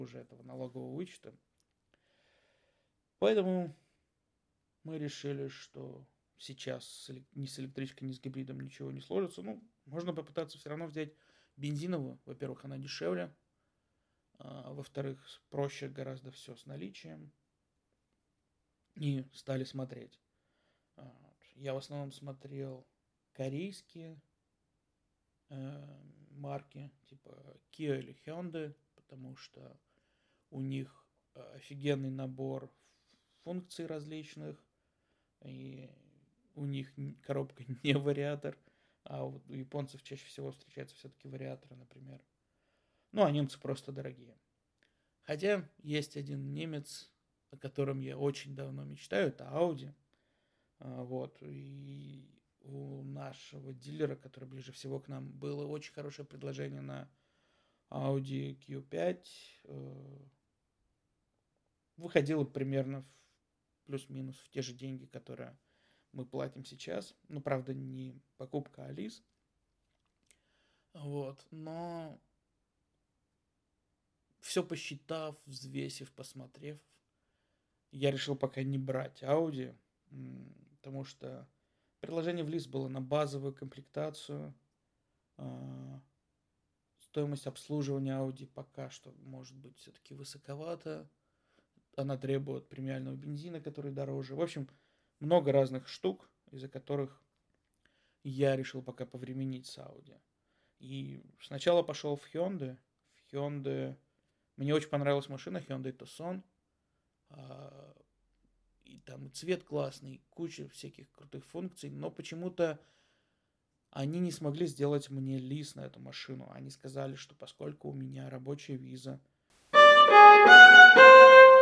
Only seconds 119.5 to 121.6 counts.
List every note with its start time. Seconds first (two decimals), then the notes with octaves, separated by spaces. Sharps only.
119.75 D5
120.11 G#4
120.48 F#5
120.96 C5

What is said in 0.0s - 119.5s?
уже этого налогового вычета. Поэтому мы решили, что сейчас ни с электричкой, ни с гибридом ничего не сложится. Ну, можно попытаться все равно взять бензиновую. Во-первых, она дешевле. А, во-вторых, проще гораздо все с наличием. И стали смотреть. А, я в основном смотрел корейские э, марки, типа Kia или Hyundai, потому что у них офигенный набор функций различных, и у них коробка не вариатор, а у японцев чаще всего встречаются все-таки вариаторы, например. Ну, а немцы просто дорогие. Хотя есть один немец, о котором я очень давно мечтаю, это Audi. А, вот, и у нашего дилера, который ближе всего к нам, было очень хорошее предложение на Audi Q5. Э, выходило примерно в плюс-минус в те же деньги, которые мы платим сейчас. Ну, правда, не покупка, а лиз. Вот, но все посчитав, взвесив, посмотрев, я решил пока не брать Audi, потому что приложение в лист было на базовую комплектацию. А, стоимость обслуживания Audi пока что может быть все-таки высоковата. Она требует премиального бензина, который дороже. В общем, много разных штук, из-за которых я решил пока повременить с Audi. И сначала пошел в Hyundai. В Hyundai мне очень понравилась машина Hyundai Tucson. И там цвет классный, куча всяких крутых функций, но почему-то они не смогли сделать мне лист на эту машину. Они сказали, что поскольку у меня рабочая виза,